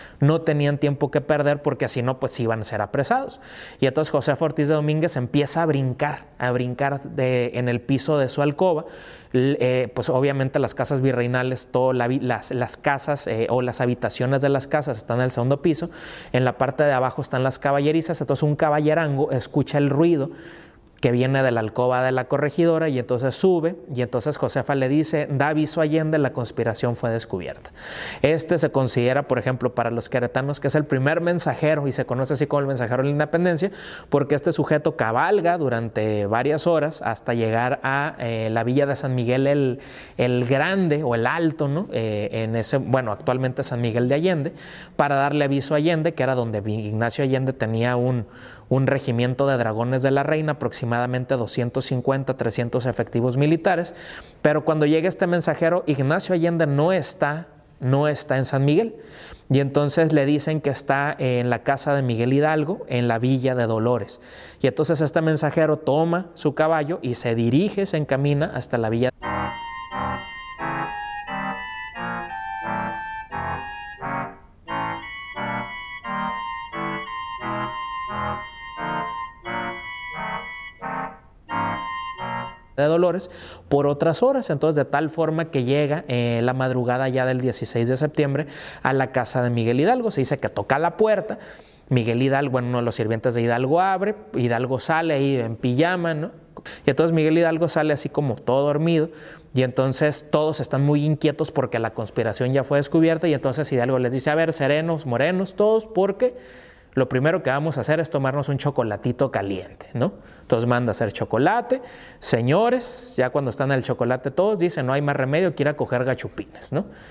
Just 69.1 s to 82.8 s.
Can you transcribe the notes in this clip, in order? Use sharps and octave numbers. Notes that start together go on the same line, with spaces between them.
E2 B2 G3 B3 D#4 A#5 C6
E2 B2 G3 C4 A#5 C6
C#3 E3 A3 C4 E4 G#5 A#5
D#3 G3 C4 A5 B5
A#2 F3 A#3 G#5 A#5
G5 A5
A2 E3 G3 A#3
F2 C3 E3 A3 G#5 A#5
C3 D#3 F#3 A#3 C#4
A2 E3 A3 C#4 A#5 C6
B5 C#6
B2 G3 A#3 D4 B5 C#6
D#3 G3 A#3 A#5 C6
D3 G3 B3 E4 B5 C#6
A#5 C6
B2 G#3 B3 E4 A#5 C6
E2 B2 G#3
D3 F3 A#3 D#4
A#2 F#3 A#3 D4 B5 C#6
D#3 F#3 A3
D#3 F#3 A3 C4
G#2 F3 A#3 C#4 A#5 C6
B2 F#3 A#3 A#5 C6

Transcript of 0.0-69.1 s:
No tenían tiempo que perder porque así no, pues iban a ser apresados. Y entonces Josefa Ortiz de Domínguez empieza a brincar, a brincar de, en el piso de su alcoba. Eh, pues obviamente las casas virreinales, todas las, las, casas eh, o las habitaciones de las casas están en el segundo piso. En la parte de abajo están las caballerizas. Entonces un caballerango escucha el ruido que viene de la alcoba de la corregidora y entonces sube y entonces Josefa le dice, da aviso a Allende, la conspiración fue descubierta. Este se considera, por ejemplo, para los queretanos que es el primer mensajero y se conoce así como el mensajero de la independencia porque este sujeto cabalga durante varias horas hasta llegar a eh, la villa de San Miguel el, el Grande o el Alto, ¿no? Eh, en ese, bueno, actualmente San Miguel de Allende, para darle aviso a Allende, que era donde Ignacio Allende tenía un un regimiento de dragones de la reina, aproximadamente 250, 300 efectivos militares, pero cuando llega este mensajero, Ignacio Allende no está, no está en San Miguel. Y entonces le dicen que está en la casa de Miguel Hidalgo, en la villa de Dolores. Y entonces este mensajero toma su caballo y se dirige, se encamina hasta la villa